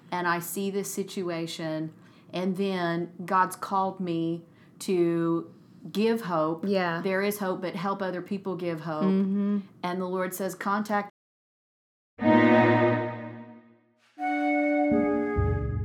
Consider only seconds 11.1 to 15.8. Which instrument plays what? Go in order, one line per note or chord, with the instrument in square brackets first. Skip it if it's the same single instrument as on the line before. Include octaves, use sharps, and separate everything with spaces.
[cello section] A#2 B3 D#4
[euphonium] D4 [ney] F#5
[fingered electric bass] A#3 [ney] G#4
[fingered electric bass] C#2 F#2 A#2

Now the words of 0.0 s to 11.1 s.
and I see this situation, and then God's called me to give hope. Yeah. Mm-hmm. There is hope, but help other people give hope. And the Lord says, contact